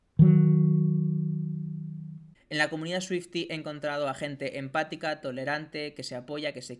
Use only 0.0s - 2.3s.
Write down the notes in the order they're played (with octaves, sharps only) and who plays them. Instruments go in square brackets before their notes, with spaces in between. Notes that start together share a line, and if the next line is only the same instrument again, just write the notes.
[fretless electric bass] D#3 F#3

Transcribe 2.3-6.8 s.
En la comunidad Swiftie he encontrado a gente empática, tolerante, que se apoya, que se